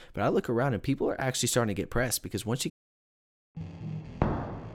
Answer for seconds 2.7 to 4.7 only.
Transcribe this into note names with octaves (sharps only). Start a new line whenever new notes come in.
F#2 E3
A2 D#3 G3
E1
F2 A#2 D3
A1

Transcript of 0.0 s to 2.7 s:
But I look around and people are actually starting to get pressed because once you